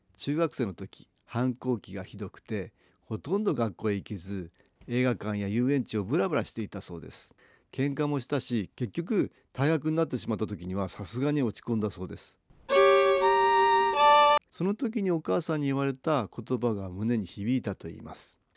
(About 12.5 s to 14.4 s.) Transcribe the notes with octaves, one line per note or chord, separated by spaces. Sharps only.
G4 C#5
G4 A#5
D5 A5